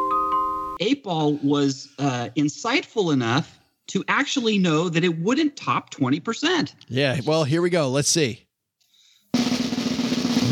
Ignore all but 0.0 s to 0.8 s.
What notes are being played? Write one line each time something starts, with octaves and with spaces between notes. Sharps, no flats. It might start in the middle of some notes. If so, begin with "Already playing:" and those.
Already playing: D#4 G4 C5 C6
D#6
C6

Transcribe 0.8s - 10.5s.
eight ball was uh, insightful enough to actually know that it wouldn't top twenty percent. Yeah. Well, here we go. Let's see.